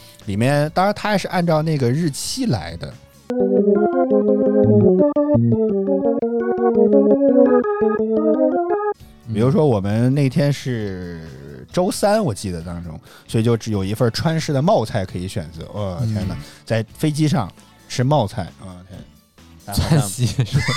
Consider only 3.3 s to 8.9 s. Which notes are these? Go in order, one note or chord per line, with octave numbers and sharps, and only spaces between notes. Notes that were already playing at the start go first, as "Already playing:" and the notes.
Already playing: B3
G3
G#3
F4
C4
G#3
C4
G#3
A2
F#3
D4
D4
A#2
A3
G3
C#4
A#3
A#3
F#4
A#3
G#3
C#4
C#4
B3
G#4
G#4
A3
A3
D#4
C4
F4
G#4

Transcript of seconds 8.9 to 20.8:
比如说我们那天是周三，我记得当中，所以就只有一份川式的冒菜可以选择。哦天哪，在飞机上吃冒菜啊、天！然后窜呢稀是